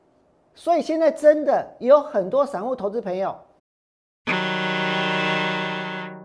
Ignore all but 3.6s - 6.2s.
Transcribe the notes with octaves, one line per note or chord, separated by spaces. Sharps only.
D#3 F#3 G3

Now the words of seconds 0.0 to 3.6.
所以现在真的有很多散户投资朋友